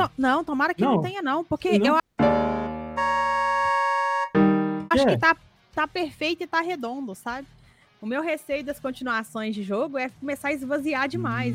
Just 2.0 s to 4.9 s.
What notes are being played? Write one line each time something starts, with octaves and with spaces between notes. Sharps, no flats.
D#2 G#3 D5
C#5 A#5
D#3 G3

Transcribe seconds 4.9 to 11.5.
acho que tá, tá perfeito e tá redondo, sabe? O meu receio das continuações de jogo é começar a esvaziar demais.